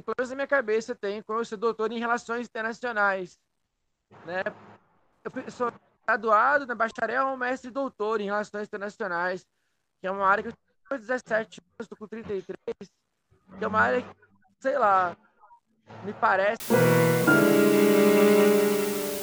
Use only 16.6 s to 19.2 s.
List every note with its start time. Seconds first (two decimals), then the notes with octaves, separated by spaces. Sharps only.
16.70 B2 E3 A#3 B4
17.27 D3 G3 G#3 D4 E4 F6